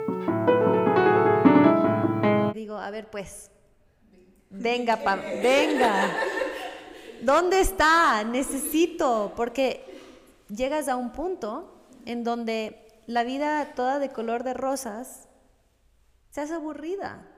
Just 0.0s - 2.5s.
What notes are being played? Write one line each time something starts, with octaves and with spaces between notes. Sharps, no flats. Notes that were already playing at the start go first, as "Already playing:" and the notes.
Already playing: A4
F#3
A2
A2 B4
A4
F#3
A4
F#3 G#4
F#4
A2 G#4
A4
A2 G#4
F#3 D4
D4
G#3 E4
A2
A2
G#3